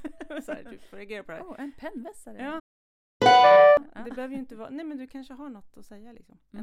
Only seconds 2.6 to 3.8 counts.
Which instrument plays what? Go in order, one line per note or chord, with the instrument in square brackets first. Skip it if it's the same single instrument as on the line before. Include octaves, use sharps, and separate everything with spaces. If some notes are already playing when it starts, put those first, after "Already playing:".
[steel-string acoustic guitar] B4 F#5
[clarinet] D5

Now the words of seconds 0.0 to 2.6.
så här, du får reagera på det här. oh, en pennvässare.